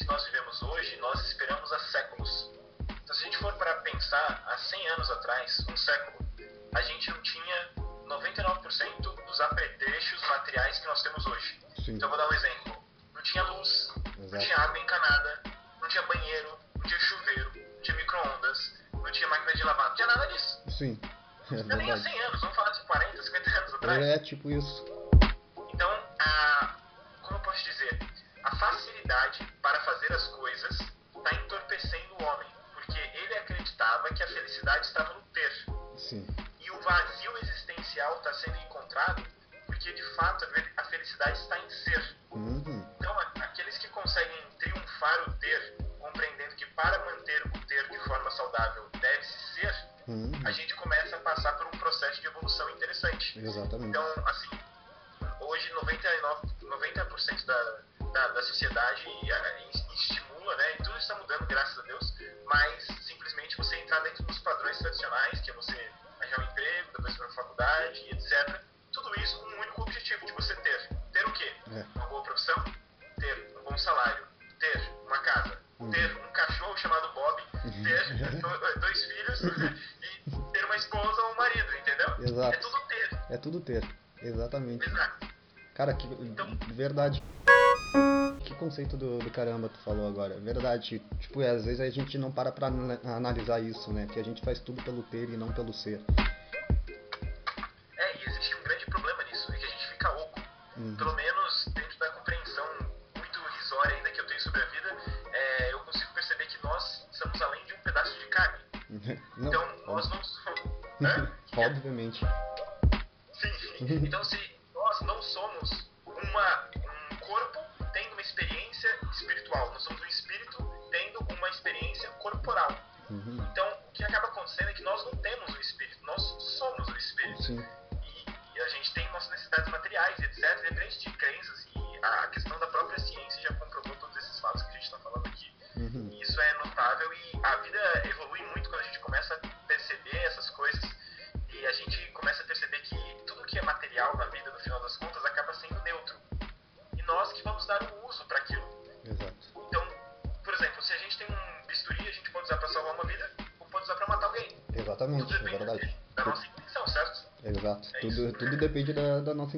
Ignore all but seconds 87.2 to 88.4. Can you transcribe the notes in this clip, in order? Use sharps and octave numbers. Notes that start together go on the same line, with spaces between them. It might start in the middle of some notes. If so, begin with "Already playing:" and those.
B4 C#5 C#6 G#6
D#6
C#4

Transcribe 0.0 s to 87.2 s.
nós vivemos hoje, nós esperamos há séculos. Então, se a gente for para pensar, há 100 anos atrás, um século, a gente não tinha 99% dos apetrechos materiais que nós temos hoje. Sim, Então, eu vou dar um exemplo. Não tinha luz, não tinha exato. água encanada, não tinha banheiro, não tinha chuveiro, não tinha micro-ondas, não tinha máquina de lavar, não tinha nada disso. Sim, é Não nem há verdade. 100 anos, vamos falar de 40, 50 anos atrás. É tipo isso. Verdade,